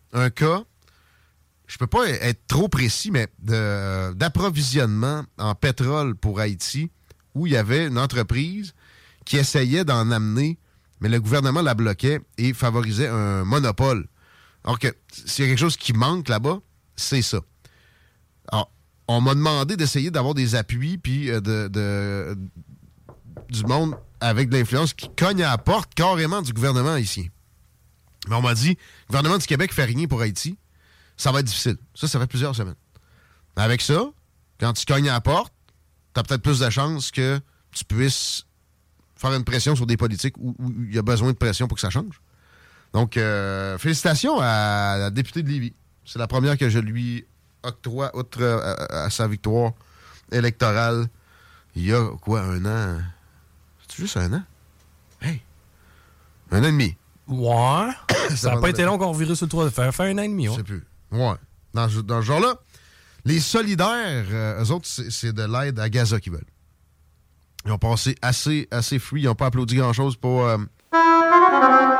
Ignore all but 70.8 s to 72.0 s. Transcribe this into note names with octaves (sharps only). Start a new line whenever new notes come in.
E4
F4
F#4
C#4
C4
C4